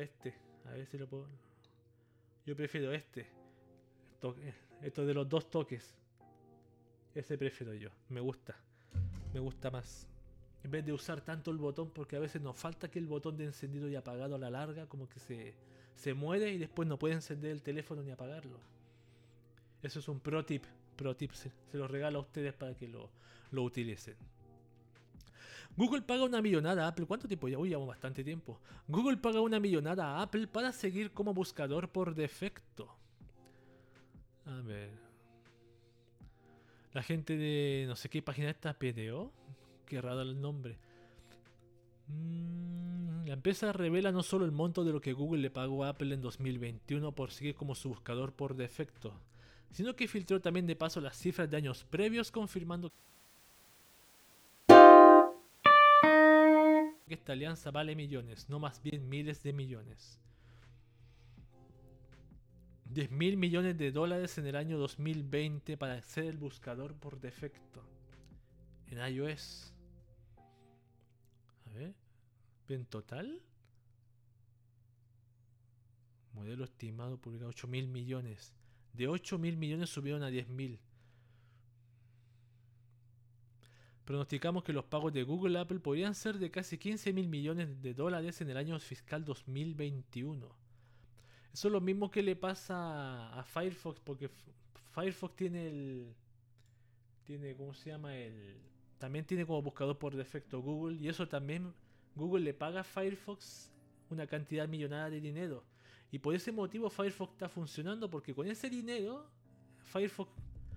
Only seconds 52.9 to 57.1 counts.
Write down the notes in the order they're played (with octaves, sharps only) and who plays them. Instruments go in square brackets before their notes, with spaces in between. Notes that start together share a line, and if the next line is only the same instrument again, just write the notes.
[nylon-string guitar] D#4 F4 G4 C5
[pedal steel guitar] D5
D#4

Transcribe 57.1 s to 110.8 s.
que esta alianza vale millones, no más bien miles de millones. 10 mil millones de dólares en el año 2020 para ser el buscador por defecto en iOS. A ver, en total. Modelo estimado publicado 8 mil millones. De 8 mil millones subieron a 10 mil. Pronosticamos que los pagos de Google Apple podrían ser de casi 15 mil millones de dólares en el año fiscal 2021. Eso es lo mismo que le pasa a Firefox, porque Firefox tiene el. Tiene, ¿cómo se llama? El. También tiene como buscador por defecto Google, y eso también. Google le paga a Firefox una cantidad millonada de dinero. Y por ese motivo Firefox está funcionando, porque con ese dinero Firefox